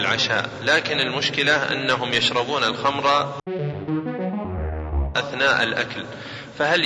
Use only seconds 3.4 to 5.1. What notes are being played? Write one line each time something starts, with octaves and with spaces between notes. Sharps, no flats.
F#3
D3
G2
D#3
B3
F#3
G#3
F#2
D#2
D#2
C#2